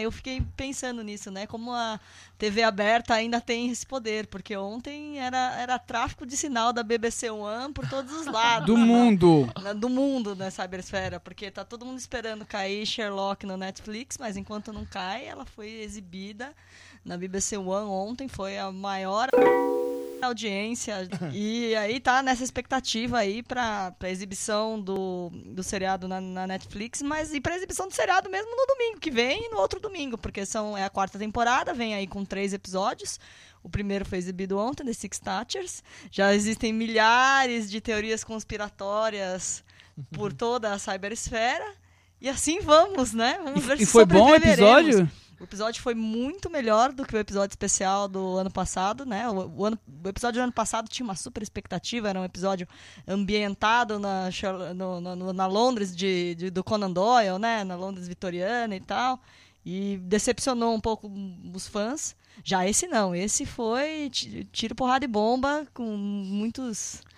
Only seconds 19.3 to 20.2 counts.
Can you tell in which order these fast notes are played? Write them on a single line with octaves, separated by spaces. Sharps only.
B4 C#4 G#4 F4